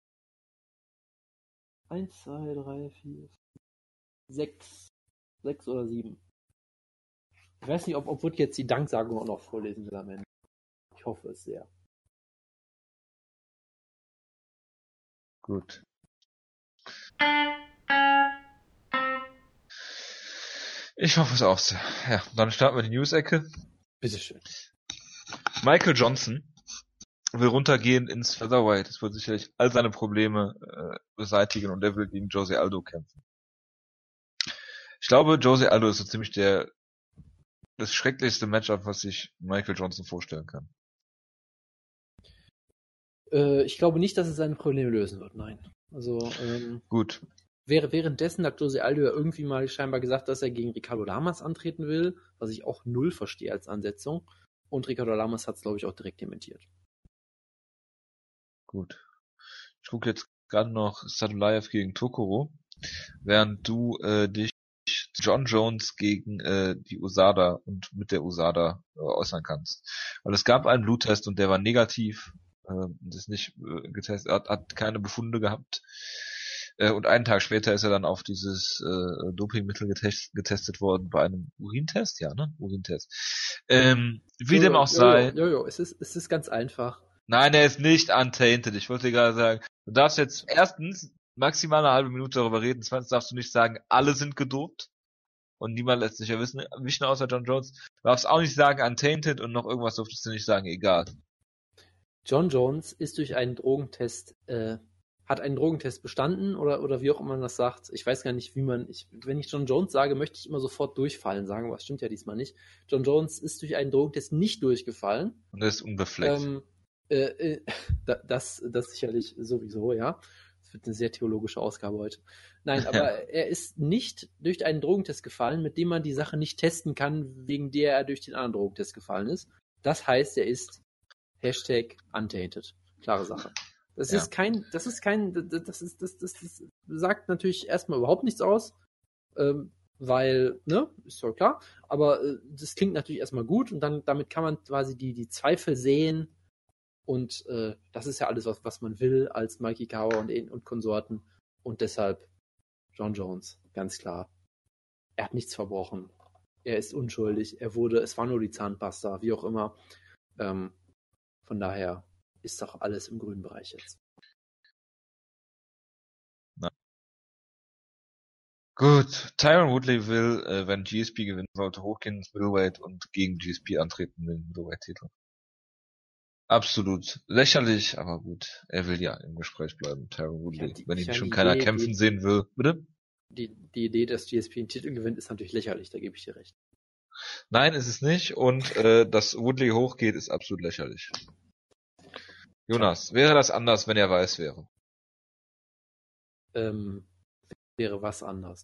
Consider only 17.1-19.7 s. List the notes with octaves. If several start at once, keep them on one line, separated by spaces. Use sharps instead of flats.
D4
C#4
C4